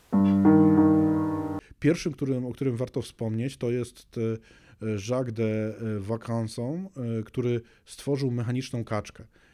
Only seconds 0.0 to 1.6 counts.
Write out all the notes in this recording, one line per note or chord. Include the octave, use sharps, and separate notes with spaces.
G2
D#3
D#3